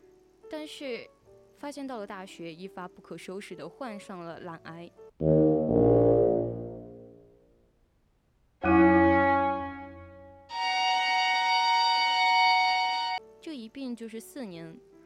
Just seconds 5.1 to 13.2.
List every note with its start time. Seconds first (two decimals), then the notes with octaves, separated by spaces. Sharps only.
5.21 D#2
5.68 A#1
8.64 F2 F#3 C#4 E4
10.53 F#5 A#5